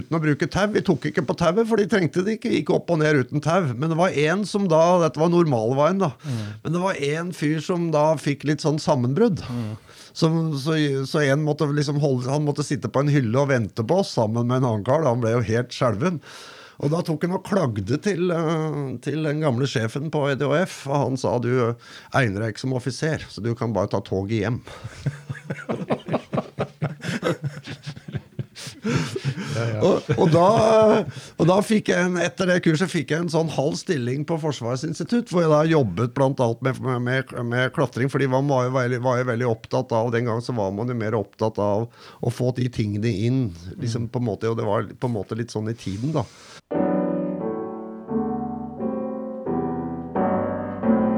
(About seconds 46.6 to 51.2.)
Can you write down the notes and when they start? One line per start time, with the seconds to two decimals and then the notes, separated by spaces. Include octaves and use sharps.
46.71 F#2 E3 G3 B3 D4
47.40 A2 F#3 A3 E4
48.08 E2 D3 A3
48.77 A2 G3 C4 F#4
49.46 E2 C3 E3 G3
50.15 A1 G2 F#3 B3 F#4
50.83 B1 A2 F#3 A3 C4